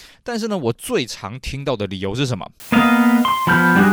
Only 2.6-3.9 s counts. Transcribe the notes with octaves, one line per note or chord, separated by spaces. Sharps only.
A#3 B3 D#5 F5
C6
F3 B3 B5 F6 G6
G3 D4 F#4 G#4 F#6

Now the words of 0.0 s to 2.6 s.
但是呢，我最常听到的理由是什么？